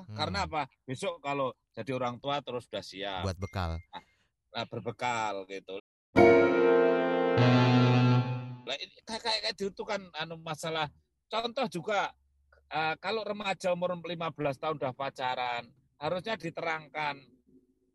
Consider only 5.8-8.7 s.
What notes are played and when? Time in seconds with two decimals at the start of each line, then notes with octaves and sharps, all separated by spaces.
6.16 F3 A3 C4 C#4 E4 F4 A#4 C#7
7.37 B2 D#5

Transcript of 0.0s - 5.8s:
Hmm. Karena apa? Besok kalau jadi orang tua terus sudah siap. Buat bekal. Nah, nah berbekal gitu.